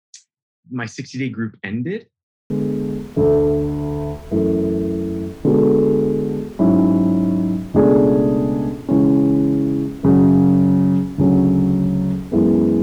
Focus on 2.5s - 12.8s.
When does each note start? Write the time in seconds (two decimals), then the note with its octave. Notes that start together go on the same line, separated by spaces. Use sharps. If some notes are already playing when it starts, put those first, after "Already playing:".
Already playing: D3 G#3 B3
3.16 D2 D3 A3
4.31 F#2 E3 A3
5.45 D3 G#3 B3 F#4 A4
6.59 G#2 F#3 C#4 E4
7.74 C#2 B2 A3 D4 G#4
8.89 C#3 E3 G#3 C#4
10.03 F#2 C#3 F#3
11.18 D2 C#3 F#3 C#4
12.32 F#2 E3 G#3 B3